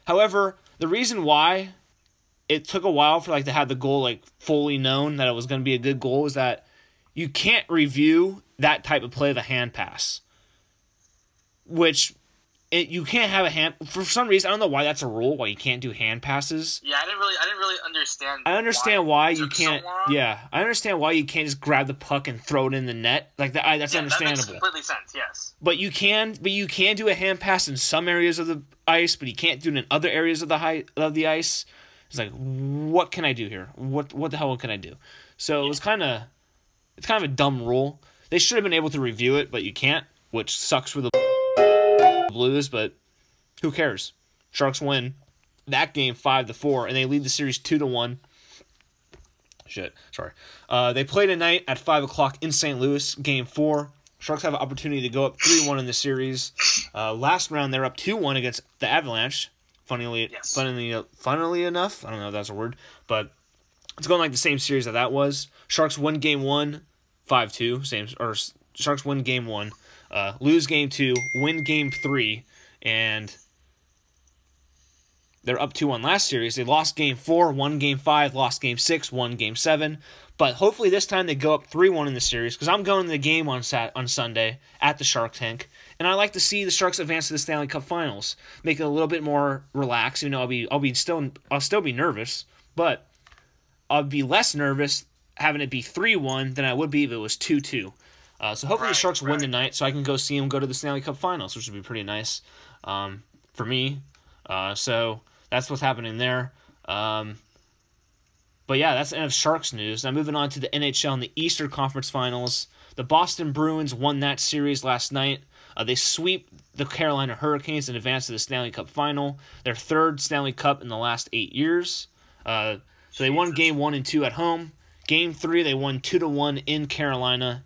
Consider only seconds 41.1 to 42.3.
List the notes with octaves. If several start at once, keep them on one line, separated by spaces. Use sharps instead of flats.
C5
F#4 G#4 A4 D#5
F4 F#5